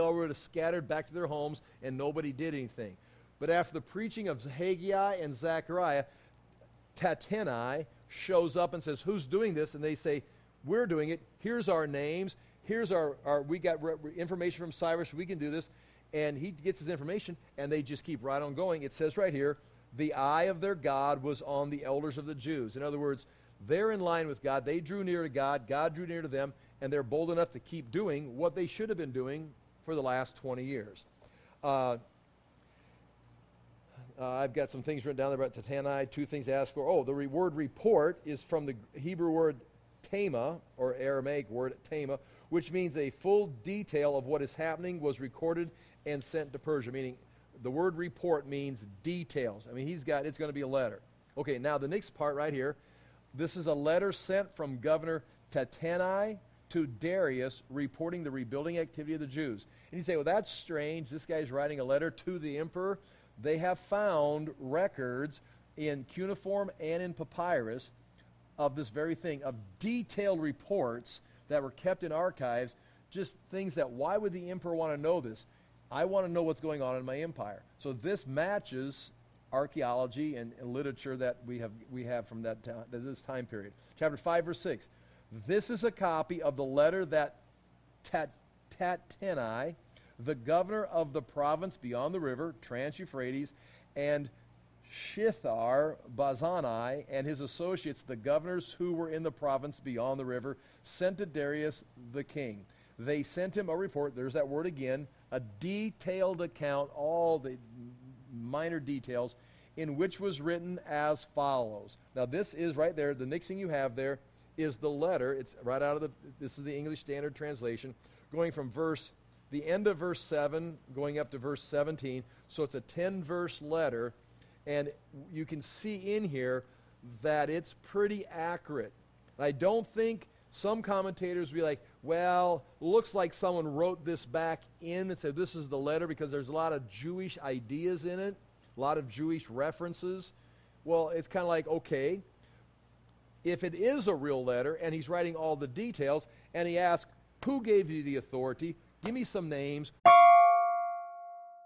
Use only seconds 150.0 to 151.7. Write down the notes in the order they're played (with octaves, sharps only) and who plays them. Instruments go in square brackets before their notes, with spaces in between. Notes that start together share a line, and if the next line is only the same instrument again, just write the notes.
[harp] F5 C#6 D6 C#7